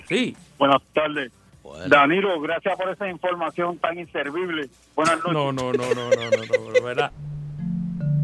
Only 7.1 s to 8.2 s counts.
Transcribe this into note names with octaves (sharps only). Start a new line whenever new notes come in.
D3
F3 A3
D3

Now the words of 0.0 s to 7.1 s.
Sí. Buenas tardes. Danilo, gracias por esa información tan inservible. Buenas noches. No, no, no, no, no, no, no, ¿verdad?